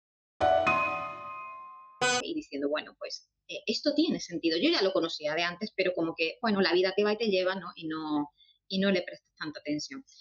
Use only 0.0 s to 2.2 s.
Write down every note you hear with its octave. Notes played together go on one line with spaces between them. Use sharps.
D5 E5 F#5
C6 D#6 D#7
B3